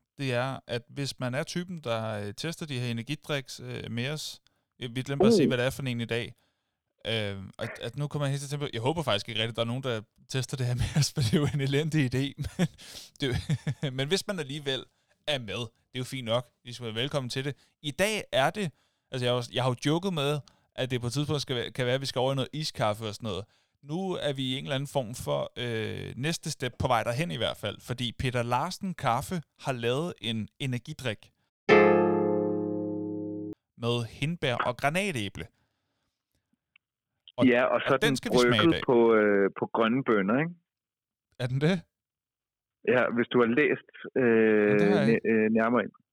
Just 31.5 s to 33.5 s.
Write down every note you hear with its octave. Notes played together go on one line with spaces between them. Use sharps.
G#2 F3 G#4 A4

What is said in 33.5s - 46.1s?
med hindbær og granatæble. Og, ja, og så og den, den skal på, øh, på grønne bønner, ikke? Er den det? Ja, hvis du har læst øh, jeg næ- øh, nærmere ind.